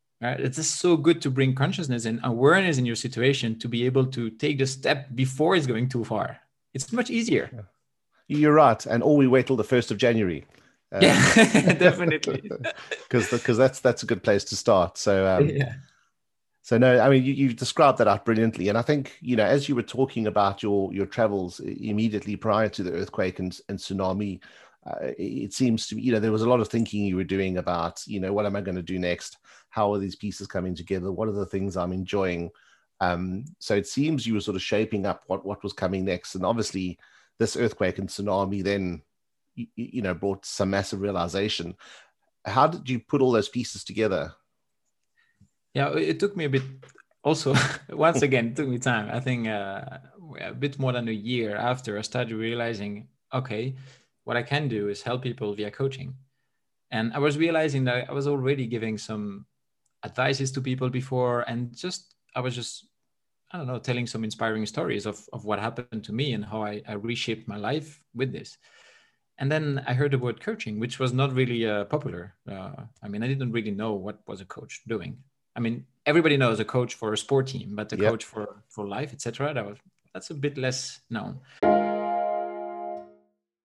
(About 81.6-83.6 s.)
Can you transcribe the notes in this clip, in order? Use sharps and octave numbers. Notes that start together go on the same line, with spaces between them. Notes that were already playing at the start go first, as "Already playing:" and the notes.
G#3 F4 A#4